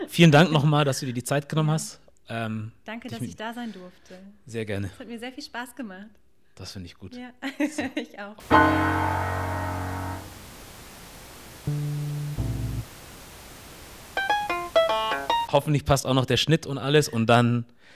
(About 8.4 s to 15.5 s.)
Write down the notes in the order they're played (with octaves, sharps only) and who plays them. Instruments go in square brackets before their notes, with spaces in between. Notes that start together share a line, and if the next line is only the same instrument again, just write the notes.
[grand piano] F#1 F#2 D#4 A5 C6 F#6
[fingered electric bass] D3
A#1 A2 C3
[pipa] G5
G#5
F4
E5
A3
C#3
A#5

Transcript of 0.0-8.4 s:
Vielen Dank nochmal, dass du dir die Zeit genommen hast. Ähm, Danke, dass ich da sein durfte. Sehr gerne. Es hat mir sehr viel Spaß gemacht. Das finde ich gut. Ja, so. ich auch.